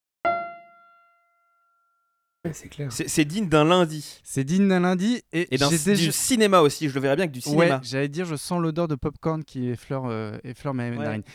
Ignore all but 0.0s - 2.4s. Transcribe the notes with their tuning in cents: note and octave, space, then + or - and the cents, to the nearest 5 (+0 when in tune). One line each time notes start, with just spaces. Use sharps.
F5 -30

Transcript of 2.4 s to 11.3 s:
Ouais, c'est clair. C'est c'est digne d'un lundi. C'est digne d'un lundi. Et, Et d'un du cinéma aussi, je le verrais bien avec du Ouais, cinéma. j'allais dire, je sens l'odeur de popcorn qui effleure, euh, effleure ma Ouais.